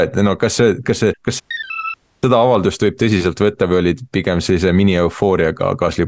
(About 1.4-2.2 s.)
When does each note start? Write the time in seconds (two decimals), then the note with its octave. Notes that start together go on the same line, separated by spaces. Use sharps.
1.51 A#6
1.57 A6
1.63 G6
1.70 E6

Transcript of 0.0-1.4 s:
et no kas see, kas see, kas